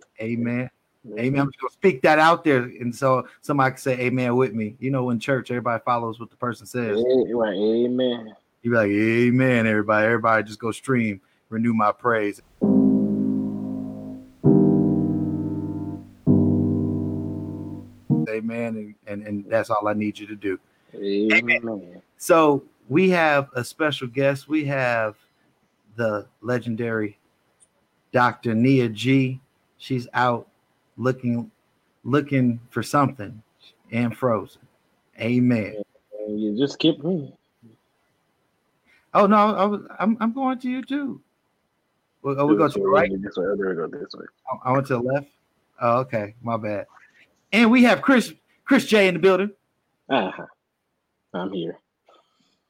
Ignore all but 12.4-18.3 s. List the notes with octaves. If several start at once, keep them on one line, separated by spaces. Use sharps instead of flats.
G#1 G#2 G3 C4 D#4
G1 G2 D#3 G3
G1 G2 D#3
D#3 A#3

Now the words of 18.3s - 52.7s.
Amen. And and, and that's all I need you to do. Amen. amen. So we have a special guest. We have the legendary Dr. Nia G. She's out looking looking for something and frozen. Amen. You just skipped me. Oh no, I was, I'm I'm going to you too. Well, oh, we go to the right. This way. There we go. This way. I went to the left. Oh, okay, my bad. And we have Chris Chris J in the building. Uh-huh. I'm here